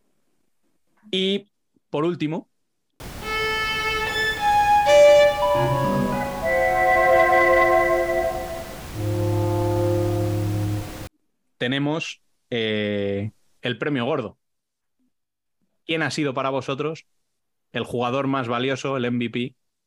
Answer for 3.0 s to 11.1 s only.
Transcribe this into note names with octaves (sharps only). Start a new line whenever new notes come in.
A4
A6
G#5
D5
B5
C3 D4 F4 G#5 A#5
C#3 C#5
G3 B3 D#5
F#5 G#5 B5
F4 C5 E5 F#5
G#2 F3